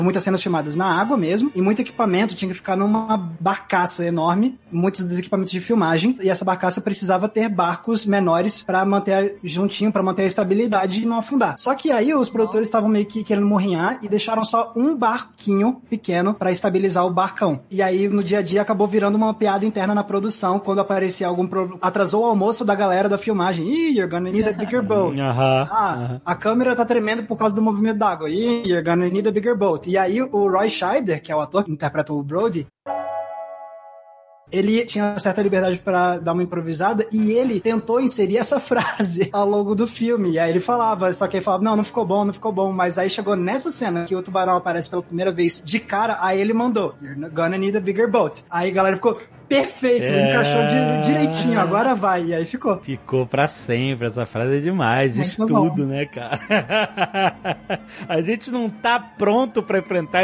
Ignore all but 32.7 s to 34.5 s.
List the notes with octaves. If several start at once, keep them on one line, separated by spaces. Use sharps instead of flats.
C#5 E5 F#5 G#5